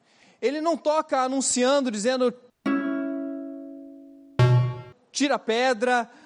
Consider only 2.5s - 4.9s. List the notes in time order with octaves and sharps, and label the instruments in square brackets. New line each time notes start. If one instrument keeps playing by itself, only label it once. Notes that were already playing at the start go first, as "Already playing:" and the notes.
[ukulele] C#4 E4
[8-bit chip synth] B2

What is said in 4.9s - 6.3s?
tira pedra